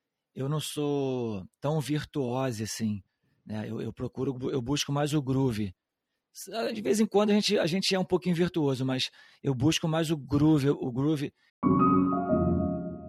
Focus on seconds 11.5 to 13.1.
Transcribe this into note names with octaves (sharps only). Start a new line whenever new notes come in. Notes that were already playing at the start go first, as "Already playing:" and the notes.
G#1 F#2 C#3 F#3 C#4 C#6
D#6
F5
F1 D#2 C#3 F3 G#3 D#5